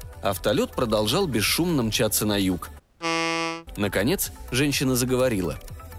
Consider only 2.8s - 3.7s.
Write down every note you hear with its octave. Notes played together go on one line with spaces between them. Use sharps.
E3